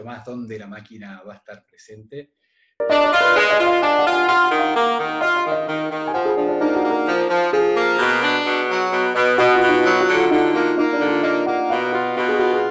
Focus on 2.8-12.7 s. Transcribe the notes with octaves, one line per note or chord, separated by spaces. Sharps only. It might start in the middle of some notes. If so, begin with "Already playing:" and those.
Already playing: A#4 D5
D4 D#5
D5
F4
B4
G#3 D5
D#5
F4
F5
D4 G#5
F#5
F4
G#5
F4 F#5
F#5
D#3
F5
A#3
D#3
F4 D#5
F5
D#3
D#5
D#3
D#3
G#5
F3 F#5
G#4
F3 D4
D4
A#3 D#4
F#4
A#3
A#4
F3
F3
F3 G#4
A#3
B2
D4
B2
F#3
B2
B2
B2 F#4
F4
B2
D#4
F#3 F4
F#4
D3
F4
D3 D#4
A#3 F4
A#3 D#4
D4
D3
F4
A#3 D#5
A#3 F#5
B2 F5
F4 F#4
B2 F#4
G#4
F4 F#4
G#4